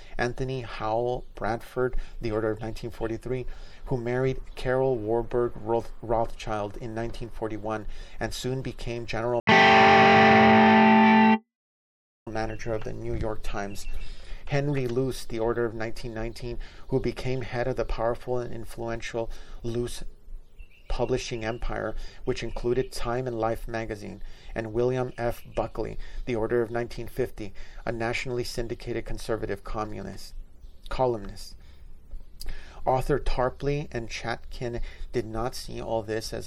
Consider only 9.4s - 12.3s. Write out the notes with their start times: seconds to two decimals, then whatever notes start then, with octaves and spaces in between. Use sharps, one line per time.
9.49 A3 G4